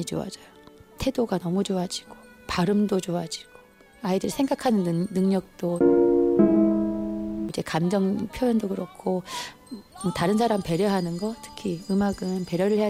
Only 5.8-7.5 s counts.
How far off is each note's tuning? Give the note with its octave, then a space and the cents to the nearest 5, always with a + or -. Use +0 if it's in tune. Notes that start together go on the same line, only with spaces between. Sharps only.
C#4 +35 F4 -5 A#4 +10
G#3 +0 E4 -20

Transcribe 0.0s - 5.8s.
좋아져요. 태도가 너무 좋아지고 발음도 좋아지고 아이들이 생각하는 능, 능력도